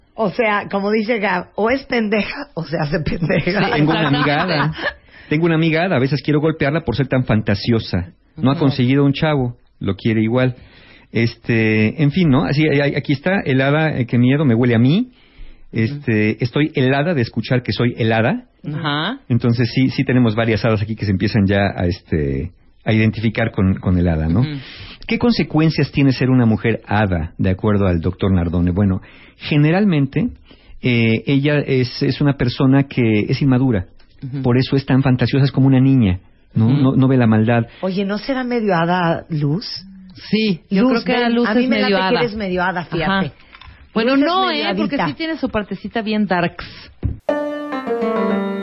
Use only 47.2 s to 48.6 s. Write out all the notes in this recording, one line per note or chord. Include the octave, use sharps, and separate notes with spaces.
D4
C4
A#3
A3
G3
G3